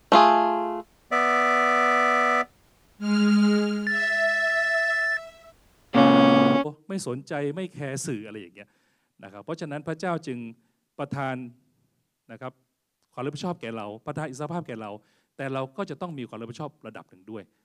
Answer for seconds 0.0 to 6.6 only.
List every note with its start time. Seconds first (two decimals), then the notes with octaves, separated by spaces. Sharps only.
0.12 A3 F4 G#4
1.11 B3 D5 E5
2.98 G#3 F6
3.87 E5 A6
5.95 A#2 C#3 C#4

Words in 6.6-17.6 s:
ไม่สนใจไม่แคร์สื่ออะไรอย่างเงี้ยนะครับเพราะฉะนั้นพระเจ้าจึงประทานนะครับความรับผิดชอบแก่เรา ประทานอิสรภาพแก่เราแต่เราก็จะต้องมีความรับผิดชอบระดับหนึ่งด้วย